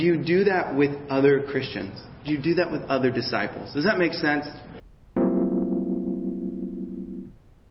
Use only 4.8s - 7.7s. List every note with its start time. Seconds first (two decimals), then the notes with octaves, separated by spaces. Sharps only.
5.16 F#3 G3 A#3 C4 E4 F4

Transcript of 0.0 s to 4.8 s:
you do that with other Christians? Do you do that with other disciples? Does that make sense?